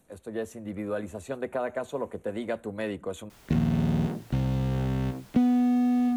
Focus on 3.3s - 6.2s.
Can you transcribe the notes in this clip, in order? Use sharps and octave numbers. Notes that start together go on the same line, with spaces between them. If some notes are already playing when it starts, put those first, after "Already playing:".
A#1 D#2
C2
B3